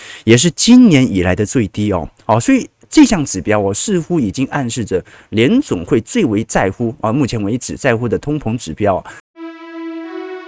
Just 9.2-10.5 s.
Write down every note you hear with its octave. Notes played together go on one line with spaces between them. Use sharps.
E4
F#4